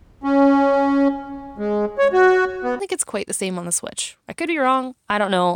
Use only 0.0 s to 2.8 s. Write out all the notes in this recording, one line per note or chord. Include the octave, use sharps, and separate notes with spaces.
C#4
G#3
C#5
F#4
B3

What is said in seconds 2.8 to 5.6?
think it's quite the same on the Switch. I could be wrong. I don't know.